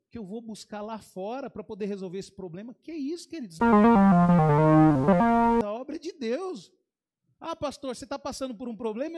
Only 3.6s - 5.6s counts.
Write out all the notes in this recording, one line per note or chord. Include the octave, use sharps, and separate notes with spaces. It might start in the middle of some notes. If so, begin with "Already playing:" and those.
A#3
G#3
A#3
G3
F3
F3
D#3
D3
D#3
D3
C3
D3
G3
F3
A#3